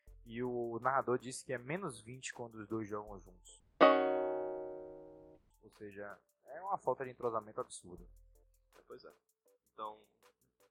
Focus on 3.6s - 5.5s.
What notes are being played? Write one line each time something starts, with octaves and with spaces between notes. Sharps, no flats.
D#3 C#4 F#4 D#5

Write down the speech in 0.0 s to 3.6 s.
e o narrador disse que é menos 20 quando os dois jogam juntos.